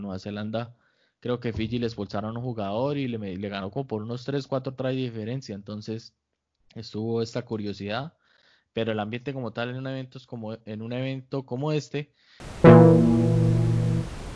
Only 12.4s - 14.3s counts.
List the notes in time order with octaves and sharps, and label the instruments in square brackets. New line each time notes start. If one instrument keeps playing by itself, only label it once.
[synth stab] A#2 E3